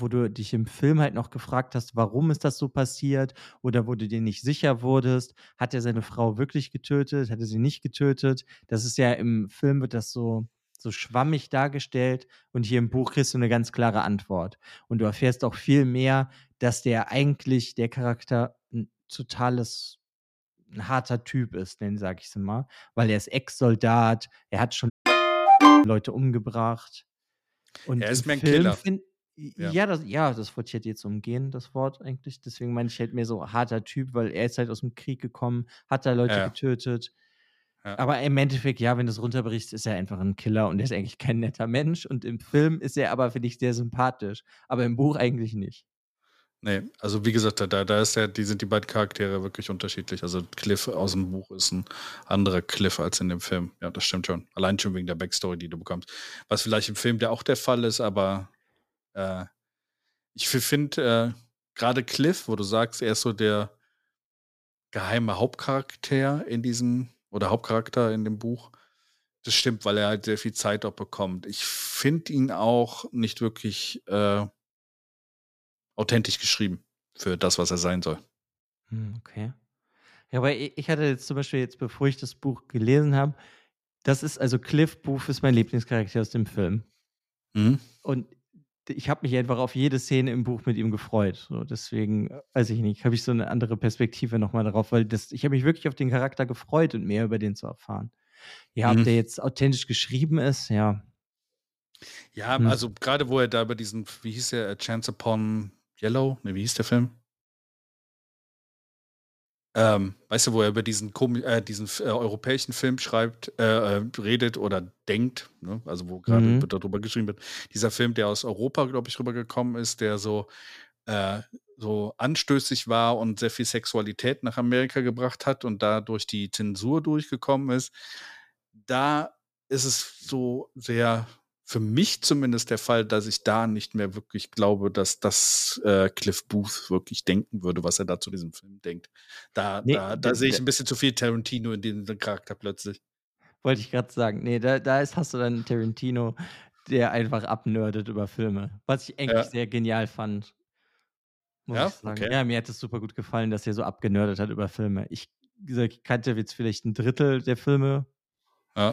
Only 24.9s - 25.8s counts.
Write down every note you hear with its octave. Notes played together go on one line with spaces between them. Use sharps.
F4 D#5 F5
G5
D4 G4 C5 C6